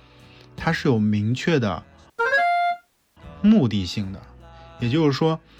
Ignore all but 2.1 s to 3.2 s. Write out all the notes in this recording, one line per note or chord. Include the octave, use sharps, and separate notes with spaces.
A#4
C5
C#5
F5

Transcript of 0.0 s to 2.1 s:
它是有明确的